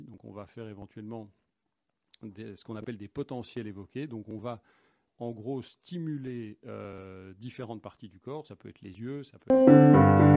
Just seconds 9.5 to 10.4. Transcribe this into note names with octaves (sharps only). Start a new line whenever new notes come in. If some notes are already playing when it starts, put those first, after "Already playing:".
Already playing: C4
D3
G2
D3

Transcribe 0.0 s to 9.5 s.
Donc on va faire éventuellement ce qu'on appelle des potentiels évoqués. Donc on va en gros stimuler euh, différentes parties du corps, ça peut être les yeux, ça peut